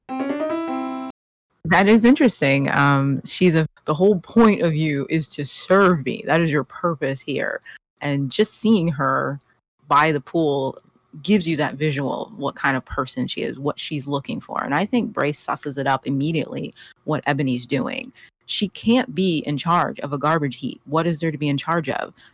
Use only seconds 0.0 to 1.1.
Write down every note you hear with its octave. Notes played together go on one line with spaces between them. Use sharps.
C4
C#4
D4
D#4
E4
C4